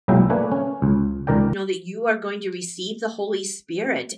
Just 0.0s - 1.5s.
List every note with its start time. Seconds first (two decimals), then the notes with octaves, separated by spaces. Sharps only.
0.08 B1 A#2 F#3 G#3 E4 G5
0.30 A3 A#3 D4 B4 G#5
0.52 C#4
0.82 C#2
1.27 C#2 D#3 A#4 D5 G5